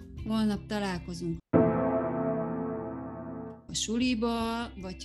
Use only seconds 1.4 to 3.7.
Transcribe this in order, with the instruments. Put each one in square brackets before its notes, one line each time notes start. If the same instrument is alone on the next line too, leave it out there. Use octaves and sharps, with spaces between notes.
[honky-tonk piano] A#1 E2 C3 A3 E4 C5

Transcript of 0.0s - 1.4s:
holnap találkozunk